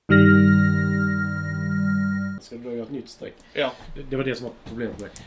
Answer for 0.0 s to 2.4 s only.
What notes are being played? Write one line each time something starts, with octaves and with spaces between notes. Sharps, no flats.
G2 D#3 G3 F6 A#6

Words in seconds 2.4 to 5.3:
Ska du då göra ett nytt streck? Ja. Det, det var det som var problemet med mig.